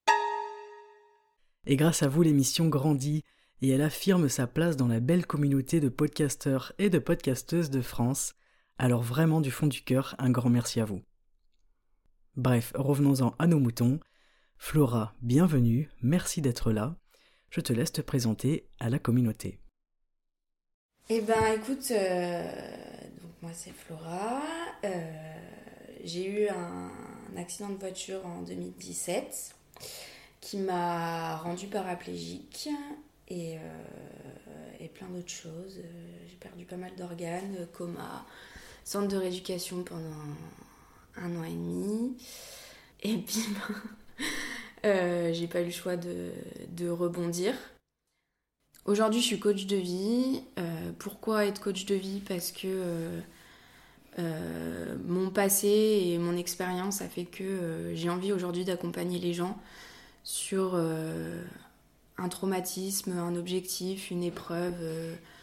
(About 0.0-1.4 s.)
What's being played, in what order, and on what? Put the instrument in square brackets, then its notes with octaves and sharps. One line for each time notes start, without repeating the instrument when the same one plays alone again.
[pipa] G#4 A5 A#5